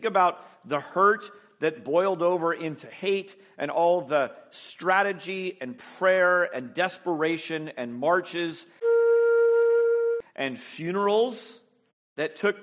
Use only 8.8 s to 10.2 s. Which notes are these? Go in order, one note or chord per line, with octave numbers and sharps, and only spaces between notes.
A#4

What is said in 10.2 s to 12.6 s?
and funerals that took